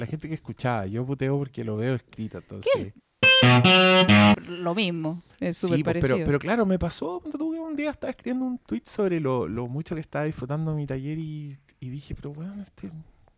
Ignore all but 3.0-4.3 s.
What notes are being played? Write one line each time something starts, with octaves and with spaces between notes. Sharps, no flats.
C5
B2
F#3
G#2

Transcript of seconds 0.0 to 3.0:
gente que escuchaba. Yo puteo porque lo veo escrito, entonces. ¿Qué?